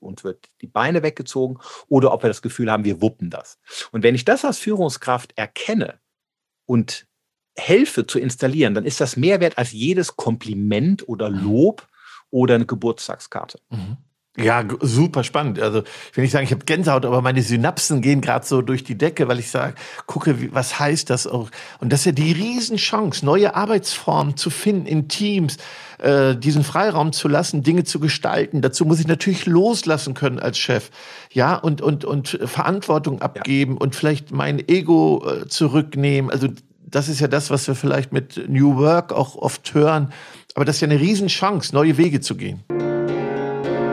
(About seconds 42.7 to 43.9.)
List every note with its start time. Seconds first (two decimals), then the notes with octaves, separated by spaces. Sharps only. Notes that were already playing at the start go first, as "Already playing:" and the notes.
Already playing: D3 F3 A#3 F4
42.80 D4
43.08 C#3 G3 A#3 D4
43.36 C#4
43.64 C#3 F3 A#3 D4